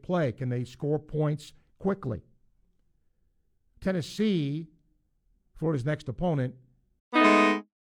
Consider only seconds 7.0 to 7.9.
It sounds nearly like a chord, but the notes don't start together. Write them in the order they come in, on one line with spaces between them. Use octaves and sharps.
B3 D#4 A3 G#3